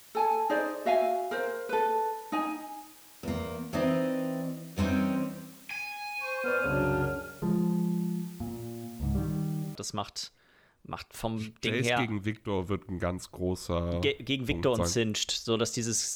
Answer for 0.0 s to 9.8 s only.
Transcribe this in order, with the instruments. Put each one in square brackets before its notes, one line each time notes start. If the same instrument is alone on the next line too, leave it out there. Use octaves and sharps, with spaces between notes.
[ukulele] A4 G#5 A5
D#4 G#4 C5 D5
F#4 E5 F5 G#5
A#4 C5
A4 B4
D#4 G#5
[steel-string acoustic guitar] E2 A#3
E3 C4 D#4 D5 D#5
E3 G3 C4 C#4 D#4
[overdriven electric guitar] G#5
[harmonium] C5 [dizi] C#6
[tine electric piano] B3 B4 D5 [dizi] F6
[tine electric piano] C2 C#3 C#5 [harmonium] F#2 F#3 D4
[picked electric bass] F3 G#3
A#2
C#2 G#2
D#3 G3